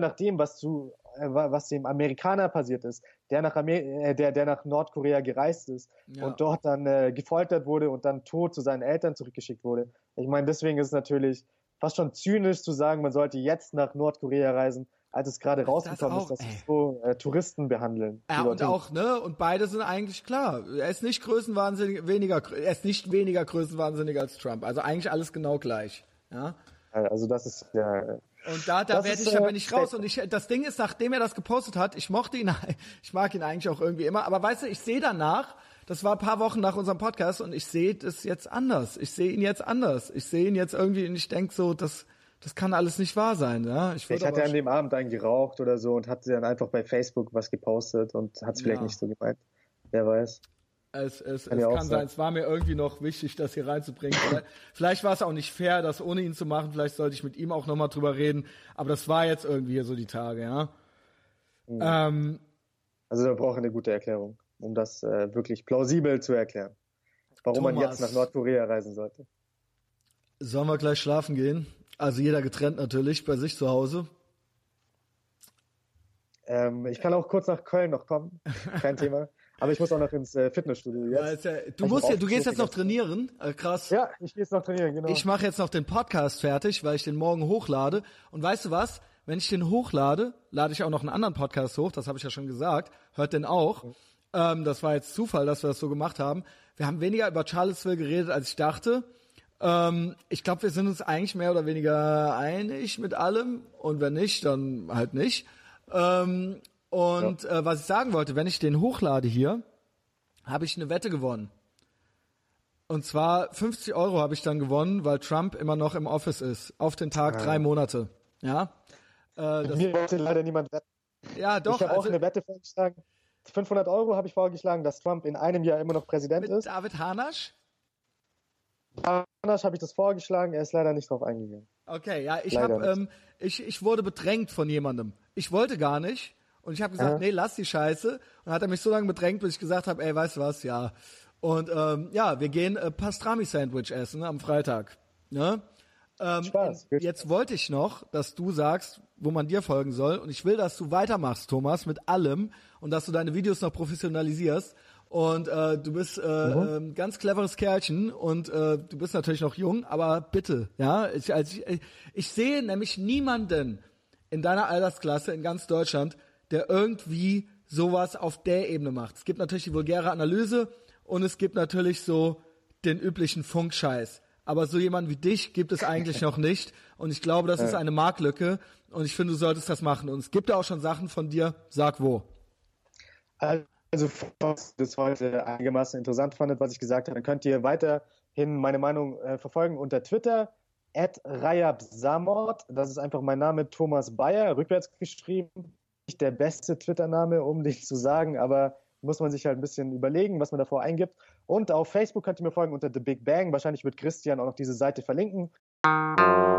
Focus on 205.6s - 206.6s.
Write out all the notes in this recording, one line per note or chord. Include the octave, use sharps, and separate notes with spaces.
D#3
F#2 F3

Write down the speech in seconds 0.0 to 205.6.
nach dem, was zu, äh, was dem Amerikaner passiert ist, der nach Amer äh, der, der nach Nordkorea gereist ist ja. und dort dann äh, gefoltert wurde und dann tot zu seinen Eltern zurückgeschickt wurde. Ich meine, deswegen ist es natürlich fast schon zynisch zu sagen, man sollte jetzt nach Nordkorea reisen, als es gerade rausgekommen das auch, ist, dass sie so äh, Touristen behandeln. Ja, und auch, ne, und beide sind eigentlich klar. Er ist nicht größenwahnsinnig, weniger, er ist nicht weniger größenwahnsinnig als Trump. Also eigentlich alles genau gleich. Ja. Also das ist ja. Und da, da werde ich äh, aber nicht raus. Und ich, das Ding ist, nachdem er das gepostet hat, ich mochte ihn, ich mag ihn eigentlich auch irgendwie immer, aber weißt du, ich sehe danach, das war ein paar Wochen nach unserem Podcast und ich sehe das jetzt anders. Ich sehe ihn jetzt anders. Ich sehe ihn jetzt irgendwie und ich denke so, das, das kann alles nicht wahr sein, ja. Ich, ich hatte an dem Abend einen geraucht oder so und hatte dann einfach bei Facebook was gepostet und hat es vielleicht ja. nicht so gemeint. Wer weiß. Es, es, kann, es kann sein. Es war mir irgendwie noch wichtig, das hier reinzubringen. vielleicht, vielleicht war es auch nicht fair, das ohne ihn zu machen. Vielleicht sollte ich mit ihm auch nochmal drüber reden. Aber das war jetzt irgendwie hier so die Tage, ja. Mhm. Ähm, also wir brauchen eine gute Erklärung, um das äh, wirklich plausibel zu erklären. warum Thomas, man jetzt nach Nordkorea reisen sollte. Sollen wir gleich schlafen gehen? Also jeder getrennt natürlich, bei sich zu Hause. Ähm, ich kann auch kurz nach Köln noch kommen, kein Thema. Aber ich muss auch noch ins äh, Fitnessstudio jetzt. Ja, ja, du musst ja, du gehst jetzt noch trainieren, äh, krass. Ja, ich gehe jetzt noch trainieren, genau. Ich mache jetzt noch den Podcast fertig, weil ich den morgen hochlade. Und weißt du was? Wenn ich den hochlade, lade ich auch noch einen anderen Podcast hoch. Das habe ich ja schon gesagt. Hört den auch. Mhm. Ähm, das war jetzt Zufall, dass wir das so gemacht haben. Wir haben weniger über Charlottesville geredet, als ich dachte. Ähm, ich glaube, wir sind uns eigentlich mehr oder weniger einig mit allem. Und wenn nicht, dann halt nicht. Ähm, und ja. äh, was ich sagen wollte, wenn ich den hochlade hier, habe ich eine Wette gewonnen. Und zwar 50 Euro habe ich dann gewonnen, weil Trump immer noch im Office ist. Auf den Tag ja. drei Monate. Ja. Äh, das Mir wollte leider niemand wetten. Ja, doch. Ich habe also, auch eine Wette vorgeschlagen. 500 Euro habe ich vorgeschlagen, dass Trump in einem Jahr immer noch Präsident mit ist. David Hanasch? Hanasch habe ich das vorgeschlagen, er ist leider nicht drauf eingegangen. Okay, ja, ich habe, ähm, ich, ich wurde bedrängt von jemandem. Ich wollte gar nicht. Und ich habe gesagt, ja. nee, lass die Scheiße. Und dann hat er mich so lange bedrängt, bis ich gesagt habe, ey, weißt du was, ja. Und ähm, ja, wir gehen äh, Pastrami-Sandwich essen am Freitag. Ne? Ähm, Spaß. Jetzt wollte ich noch, dass du sagst, wo man dir folgen soll. Und ich will, dass du weitermachst, Thomas, mit allem und dass du deine Videos noch professionalisierst. Und äh, du bist äh, mhm. äh, ganz cleveres Kerlchen und äh, du bist natürlich noch jung, aber bitte, ja, ich, also ich, ich sehe nämlich niemanden in deiner Altersklasse in ganz Deutschland, der irgendwie sowas auf der Ebene macht. Es gibt natürlich die vulgäre Analyse und es gibt natürlich so den üblichen Funkscheiß. Aber so jemand wie dich gibt es eigentlich noch nicht. Und ich glaube, das ist eine Marktlücke. Und ich finde, du solltest das machen. Und es gibt ja auch schon Sachen von dir. Sag wo. Also, falls das heute einigermaßen interessant fandet, was ich gesagt habe, dann könnt ihr weiterhin meine Meinung äh, verfolgen unter Twitter. At Samort. Das ist einfach mein Name, Thomas Bayer, rückwärts geschrieben nicht der beste Twitter-Name, um dich zu sagen, aber muss man sich halt ein bisschen überlegen, was man davor eingibt. Und auf Facebook könnt ihr mir folgen unter The Big Bang. Wahrscheinlich wird Christian auch noch diese Seite verlinken.